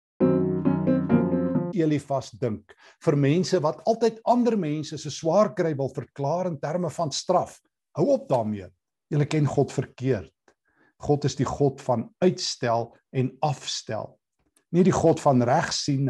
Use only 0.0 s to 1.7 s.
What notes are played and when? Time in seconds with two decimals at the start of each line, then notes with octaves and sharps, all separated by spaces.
0.20 F#2 D#3 F#3 C4
0.65 F#2 D#3 F#3 C#4
0.87 C4
1.09 F#2 A#3
1.13 F3
1.32 C4
1.55 F3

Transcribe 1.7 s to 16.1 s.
Elifas dink, vir mense wat altyd ander mense se swaar kry wil verklaar in terme van straf. Hou op daarmee. Jy ken God verkeerd. God is die God van uitstel en afstel. Nie die God van reg sien